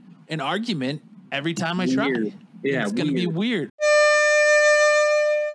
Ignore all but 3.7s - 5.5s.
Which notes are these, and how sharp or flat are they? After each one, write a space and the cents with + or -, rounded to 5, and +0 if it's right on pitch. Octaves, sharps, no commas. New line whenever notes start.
D5 +35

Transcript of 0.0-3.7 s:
an argument every time I try. Weird. Yeah, it's gonna be weird.